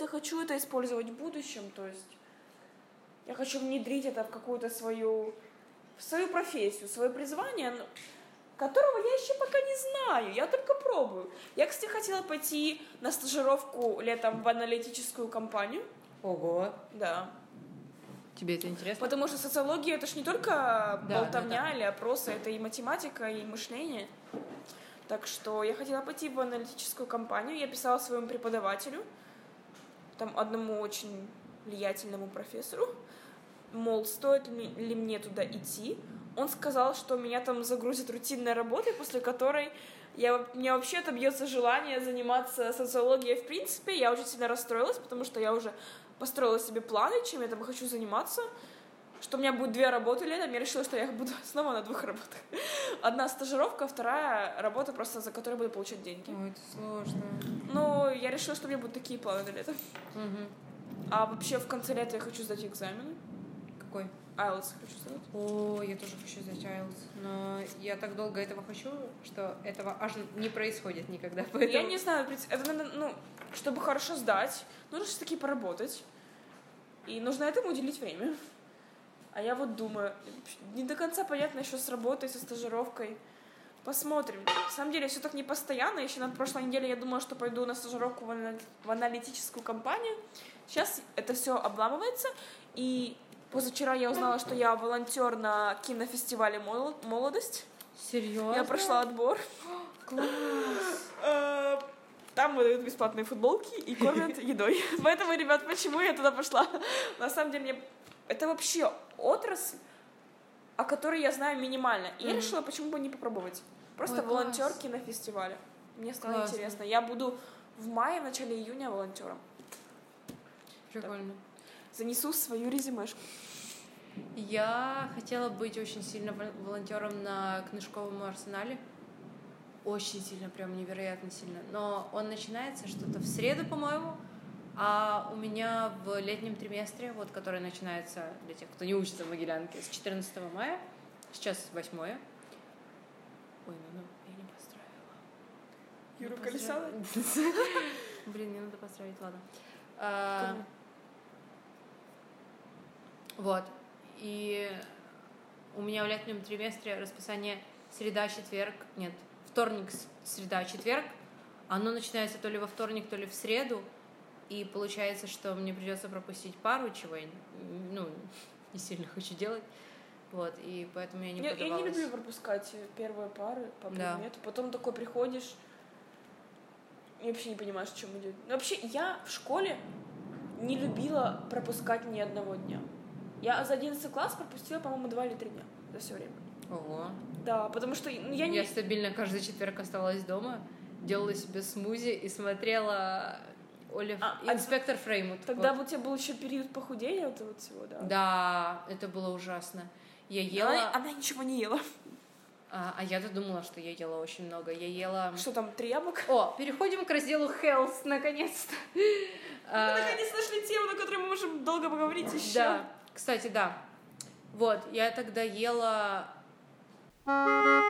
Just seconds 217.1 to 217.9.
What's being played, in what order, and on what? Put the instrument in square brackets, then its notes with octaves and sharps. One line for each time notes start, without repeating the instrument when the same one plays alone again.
[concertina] C#4
G#4
C#4